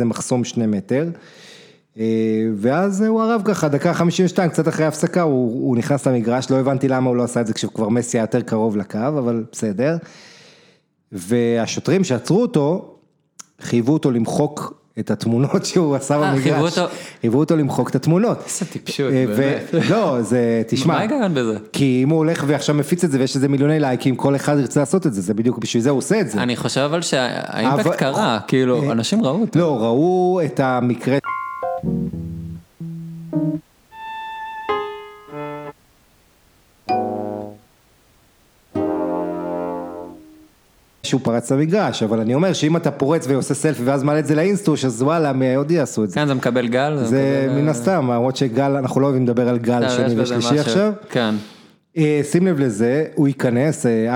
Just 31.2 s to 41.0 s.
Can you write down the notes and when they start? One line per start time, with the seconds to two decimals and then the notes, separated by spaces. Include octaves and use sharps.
31.24 C6 C#6 F6
31.63 C5 F5 F#5
31.83 D2 E3 F#3 A#3
32.13 E2 G2 E3
32.80 E3
33.33 D#3 E3 D4 D#4
33.96 A5
34.69 G#4 C6
35.30 D3
36.89 G#2 A#3 F#4 B4 F#5
38.75 F2 D#4 G4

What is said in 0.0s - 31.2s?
מחסום שני מטר. אה, ואז הוא הרב ככה, דקה 52, קצת אחרי ההפסקה, הוא, הוא נכנס למגרש, לא הבנתי למה הוא לא עשה את זה כשכבר מסי היה יותר קרוב לקו, אבל בסדר. והשוטרים שעצרו אותו, חייבו אותו למחוק את התמונות שהוא עשה אה, במגרש. חייבו אותו? למחוק את התמונות. איזה טיפשות, אה, באמת. לא, זה, תשמע. מה ההיגיון בזה? כי אם הוא הולך ועכשיו מפיץ את זה ויש איזה מיליוני לייקים, כל אחד ירצה לעשות את זה, זה בדיוק בשביל זה הוא עושה את זה. אני חושב אבל שהאימפקט קרה, כאילו, אנשים ראו אותו. לא, ראו את המקרה